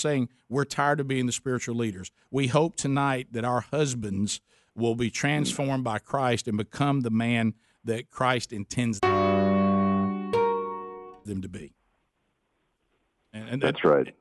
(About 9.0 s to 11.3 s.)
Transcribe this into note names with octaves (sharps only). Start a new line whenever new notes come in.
G2 F#4
A#4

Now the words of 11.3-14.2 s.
them to be. And, and That's right.